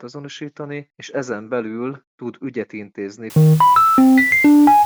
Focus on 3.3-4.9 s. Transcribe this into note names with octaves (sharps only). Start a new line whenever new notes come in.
D#3
B5
E6
C4
B6
C7
D4
G#5